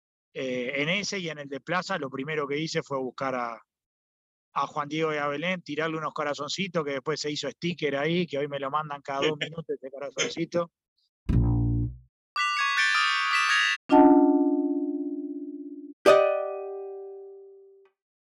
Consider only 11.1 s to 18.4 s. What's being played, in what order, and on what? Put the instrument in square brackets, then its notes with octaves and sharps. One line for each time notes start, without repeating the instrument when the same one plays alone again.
[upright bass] A#1 F4
[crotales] D6 F#6 B6 F7
C#6 G#6 C#7
F#6 G6 A6 C#7 D7 G7
D6 D#6 F6 G#6 D7
D6 B6 E7
D#6 F#6 G#6 A#6 C#7 F7
[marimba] C#4 D4 F4 D#5 F#5 A5
[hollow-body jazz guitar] G4 D5 D#5 F#5